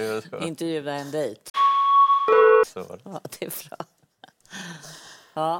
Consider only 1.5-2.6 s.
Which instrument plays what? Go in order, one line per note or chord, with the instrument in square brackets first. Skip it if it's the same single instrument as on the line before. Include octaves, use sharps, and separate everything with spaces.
[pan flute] C#6
[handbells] A4 B4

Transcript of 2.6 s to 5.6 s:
så var det. Ja, det är bra. Ja,